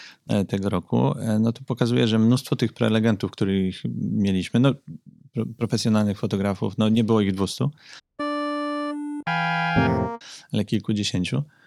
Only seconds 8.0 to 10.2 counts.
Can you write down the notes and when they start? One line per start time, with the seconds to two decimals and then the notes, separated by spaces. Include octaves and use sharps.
8.20 D4 D5
9.27 E3 F5 G5 G#5 B5
9.76 F2 A2 C3 A#3